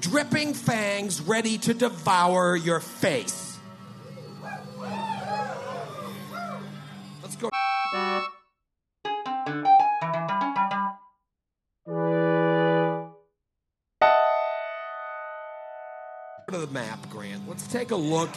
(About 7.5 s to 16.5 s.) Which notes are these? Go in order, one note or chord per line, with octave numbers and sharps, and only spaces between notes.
G5 C#6 E6
G3 F#4 D5
G#4
C4
D3
G5
G#5
E3
E3
G3
C#4
G3
G3
E3 G#4 B4 D5
D#5 E5 F#5 A5